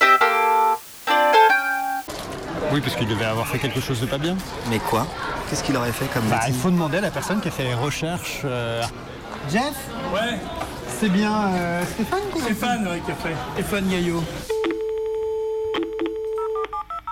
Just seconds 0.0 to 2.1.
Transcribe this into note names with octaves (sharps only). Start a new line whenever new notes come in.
C4 G4 D#5 E5
A#3 G4 A4 C6
C4 D4 F4 D5
A4 C5 F5 G#5
C#4 G5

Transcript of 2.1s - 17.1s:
Oui, parce qu'il devait avoir fait quelque chose de pas bien. Mais quoi? Qu'est-ce qu'il aurait fait comme Bah, il faut demander à la personne qui a fait les recherches. euh, Jeff? Ouais. C'est bien euh, Stéphane Stéphane, ouais, qui a fait. Stéphane Gaillot.